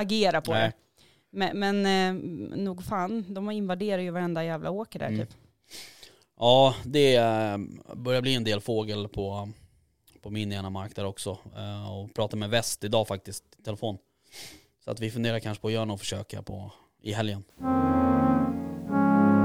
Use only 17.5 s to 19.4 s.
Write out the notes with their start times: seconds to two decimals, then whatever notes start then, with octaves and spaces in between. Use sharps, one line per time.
17.61 F2 D#3 A#3 C4 C#4
18.87 G#2 F3 G#3 C#4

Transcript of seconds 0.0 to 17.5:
agera på Nej. det. Men, men eh, nog fan, de invaderar ju varenda jävla åker där Mm. typ. Ja, det eh, börjar bli en del fågel på, på min ena mark där också. Eh, Och pratade med Väst idag faktiskt, i telefon. Så att vi funderar kanske på att göra något försök här på, i helgen.